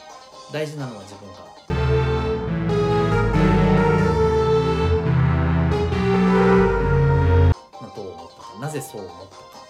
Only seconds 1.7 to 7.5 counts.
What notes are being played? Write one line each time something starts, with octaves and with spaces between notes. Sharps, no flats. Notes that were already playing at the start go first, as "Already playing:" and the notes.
Already playing: D2 C3 F3 A4
D2
C3 F3
B1
A2 E3
B1 G#4
A2 E3 G#4
G1 A#4
G2 D#3 F#3 A4
G1 A4
G2 D#3 F#3 A#4
D2 A4
C3 E3
D2
C3 E3
E2
C3 E3
E2
C3 E3
B1 G#4
B2 F#3 G4
B1 A4
B4
B2 F#3 A#4
G1
F2 C#3
G1
F2 C#3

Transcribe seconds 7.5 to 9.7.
まあ、どう思ったかなぜそう思ったか、